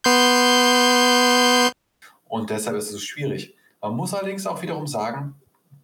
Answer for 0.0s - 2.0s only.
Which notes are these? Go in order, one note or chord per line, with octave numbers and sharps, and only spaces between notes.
B3 C6 G6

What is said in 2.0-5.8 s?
Und deshalb ist es so schwierig. Man muss allerdings auch wiederum sagen,